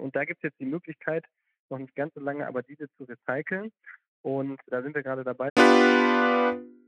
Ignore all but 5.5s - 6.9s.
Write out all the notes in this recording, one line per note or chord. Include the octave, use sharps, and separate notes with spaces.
B3 D4 F4 G4 B4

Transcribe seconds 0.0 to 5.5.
Und da gibt es jetzt die Möglichkeit, noch nicht ganz so lange, aber diese zu recyceln. Und da sind wir gerade dabei.